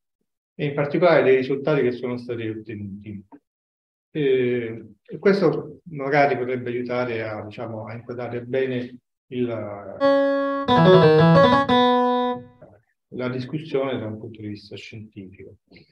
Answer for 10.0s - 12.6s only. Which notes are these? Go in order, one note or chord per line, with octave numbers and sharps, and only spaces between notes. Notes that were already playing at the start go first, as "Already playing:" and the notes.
Already playing: C#4
B3
E3
F#3
E3
D#3
E3
C#4
B3
C#4
B3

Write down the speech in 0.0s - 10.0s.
e in particolare dei risultati che sono stati ottenuti. E questo magari potrebbe aiutare a, diciamo, a inquadrare bene il,